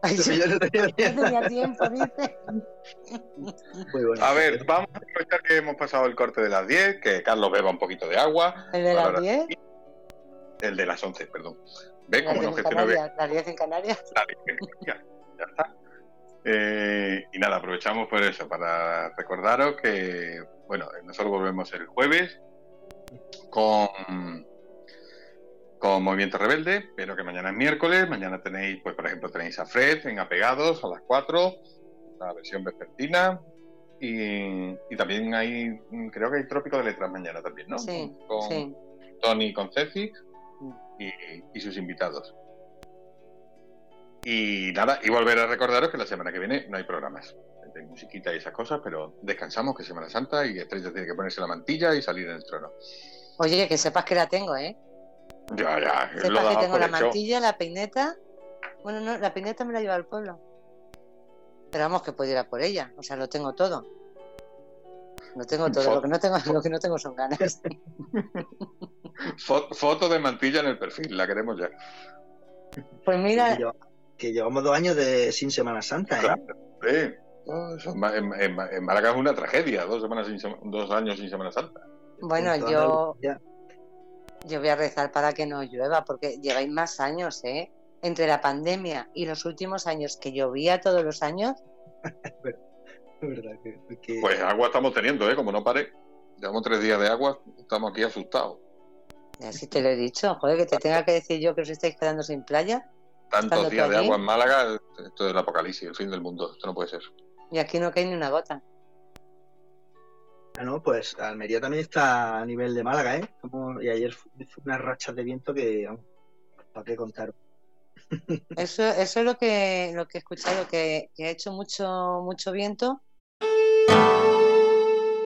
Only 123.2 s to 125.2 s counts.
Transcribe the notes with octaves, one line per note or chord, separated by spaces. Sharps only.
A4
G3 A3 B3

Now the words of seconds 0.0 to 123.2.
Ay, sí, yo no tenía tiempo. tenía tiempo, dice. Muy bueno. A ver, vamos a aprovechar que hemos pasado el corte de las 10, que Carlos beba un poquito de agua. ¿El de las 10? El de las 11, perdón. Ven, como no gestiono bien. Las 10 en Canarias. Las 10 en Canarias. Ya está. Eh, y nada, aprovechamos por eso, para recordaros que, bueno, nosotros volvemos el jueves con, con Movimiento Rebelde, pero que mañana es miércoles, mañana tenéis, pues por ejemplo, tenéis a Fred en Apegados a las 4, la versión vespertina, y, y, también hay, creo que hay Trópico de Letras mañana también, ¿no? Sí, con sí. Tony y con Ceci y, y sus invitados. Y nada, y volver a recordaros que la semana que viene no hay programas. Hay musiquita y esas cosas, pero descansamos, que es Semana Santa y Estrella tiene que ponerse la mantilla y salir en el trono. Oye, que sepas que la tengo, ¿eh? Ya, ya. Sepas lo que tengo la hecho. mantilla, la peineta. Bueno, no, la peineta me la lleva al pueblo. Pero vamos, que puedo ir a por ella. O sea, lo tengo todo. Lo tengo todo. Lo que no tengo, lo que no tengo son ganas. Fo- Foto de mantilla en el perfil, la queremos ya. Pues mira, Que, lleva- que llevamos dos años de sin Semana Santa, ¿eh? Claro, sí. Eso en, en- Málaga es una tragedia, dos, semanas sin dos años sin Semana Santa. bueno, yo, yo voy a rezar para que no llueva, porque lleváis más años, ¿eh? Entre la pandemia y los últimos años que llovía todos los años, Es verdad que, que- Pues agua estamos teniendo, ¿eh? Como no pare. Llevamos tres días de agua, estamos aquí asustados. así te lo he dicho, joder, que te tenga que decir yo que os estáis quedando sin playa, Tantos días de agua en Málaga, esto es el apocalipsis, el fin del mundo. Esto no puede ser. y aquí no cae ni una gota. Ah, no, pues Almería también está a nivel de Málaga, ¿eh? Como- y ayer fue unas rachas de viento que, ¿para qué contar? Eso, eso es lo que, lo que he escuchado, que, que ha hecho mucho, mucho viento